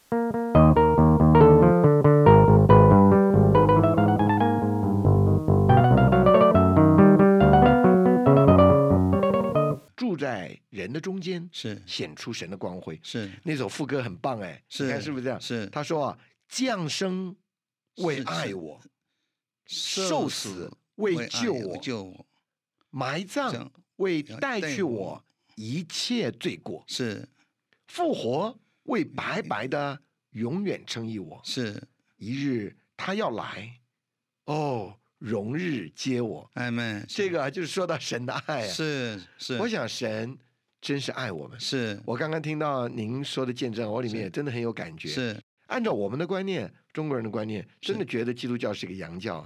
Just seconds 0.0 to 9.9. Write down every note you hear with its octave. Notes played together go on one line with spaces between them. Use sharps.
A#3
A#3
D#2 D#5
D#2 A#4
D#2
D#2
A#4
D3 A4
F3
D3
D3
G#1 A#4
G#1
G#1 B4
G2
G3
G#1
G#2 B4
B4
E3
E5
G#2 F5
F#5
G#2 G#5
A5
A#3 G#5
G#2
G2
G1
D#3
G1
B2 G5
F5
F#5
C2
F5
F#3 F5
D5
A3 C#5
D5
F#2 E5
D#3
G3
G3
D2 F5
F#5
B3 F5
F#3
B3
C#3 E5
E5
F#2 D#5
D5
C#3
F#2
G3 C#5
C#5
A#3 C#5
C#5
D3 D#5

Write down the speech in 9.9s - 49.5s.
住在人的中间，是。显出神的光辉。是。那首副歌很棒哎，是。你看是不是这样？是。他说啊，降生为爱我，受死为救我，救我。埋葬为带去我我。一切罪过，是。复活为白白的永远称义我。是。一日他要来，哦，荣日接我。阿门。这个啊就是说到神的爱啊。是是，我想神真是爱我们。是我刚刚听到您说的见证，我里面也真的很有感觉。是按照我们的观念，中国人的观念，真的觉得基督教是个洋教。